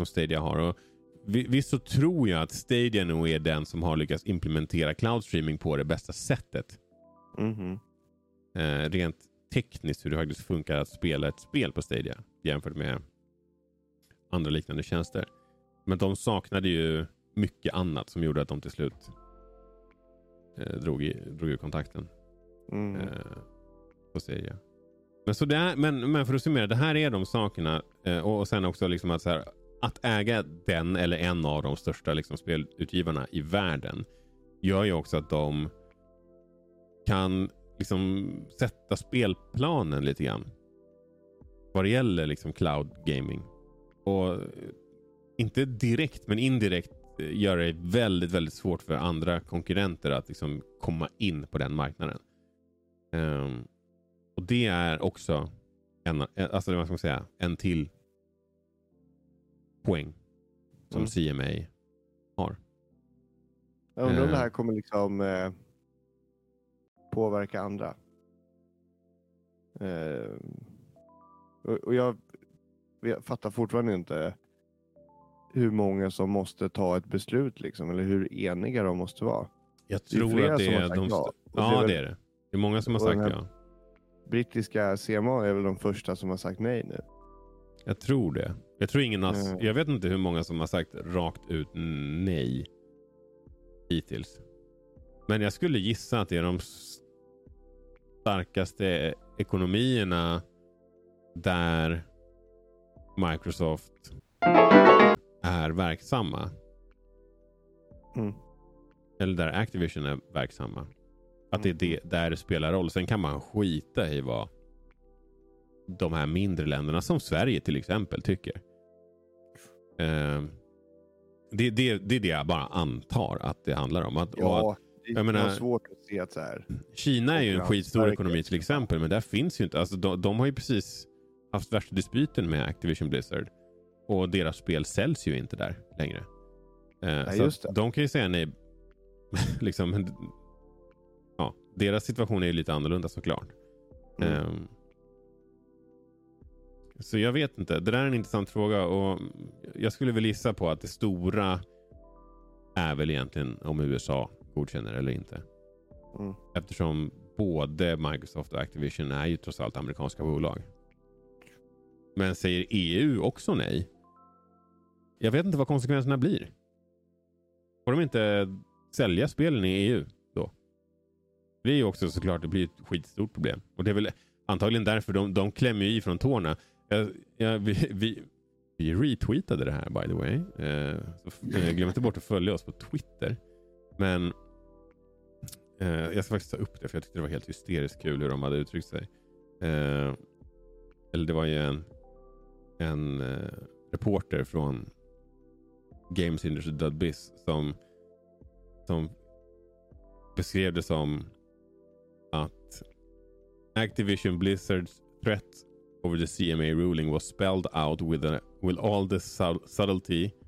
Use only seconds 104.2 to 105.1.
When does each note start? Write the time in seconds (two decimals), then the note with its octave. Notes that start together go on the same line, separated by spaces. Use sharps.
104.42 F3 F5
104.54 E4 G#4 A4 C#5
104.71 G3 B3 D4 E4 B4
104.85 F#4 A4 B4 C#5
104.99 G#3 A#3 F#4